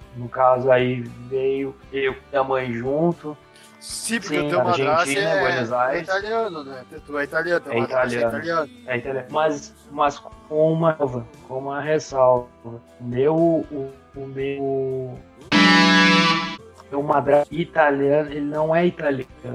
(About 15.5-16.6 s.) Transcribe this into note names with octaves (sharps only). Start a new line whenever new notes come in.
E3 F#3 G#3 D4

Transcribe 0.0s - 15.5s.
no caso aí veio eu e a mãe junto. Sim, porque Sim, o teu madrasto é, Buenos é Aires. é italiano, né? Tu é italiano, é italiano. é italiano. É italiano. Mas, mas com uma com uma ressalva. Meu, o, o meu,